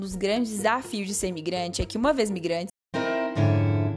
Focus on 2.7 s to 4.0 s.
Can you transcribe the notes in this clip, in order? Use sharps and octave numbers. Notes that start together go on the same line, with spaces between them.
C4 D#4 E4 A#4
F2 G#2 D3 C#4 E4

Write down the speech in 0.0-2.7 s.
dos grandes desafios de ser migrante é que uma vez migrante,